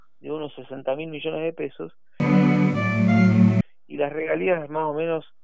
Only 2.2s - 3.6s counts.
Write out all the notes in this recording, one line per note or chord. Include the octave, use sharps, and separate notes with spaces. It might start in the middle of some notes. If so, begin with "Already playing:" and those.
Already playing: D3 F#3 B3
A2 F#3 A3 D5
F5